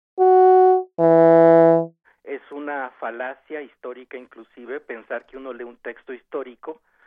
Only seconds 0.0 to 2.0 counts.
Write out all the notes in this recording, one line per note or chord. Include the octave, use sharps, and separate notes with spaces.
F#4
E3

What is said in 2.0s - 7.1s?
Es una falacia histórica inclusive pensar que uno lee un texto histórico